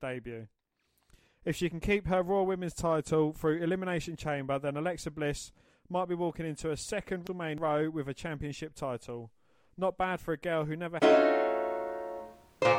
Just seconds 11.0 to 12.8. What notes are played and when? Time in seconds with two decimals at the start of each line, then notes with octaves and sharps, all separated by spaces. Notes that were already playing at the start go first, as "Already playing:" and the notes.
11.02 A3 C#4 D#4 F4 F#4
12.62 A#2 C5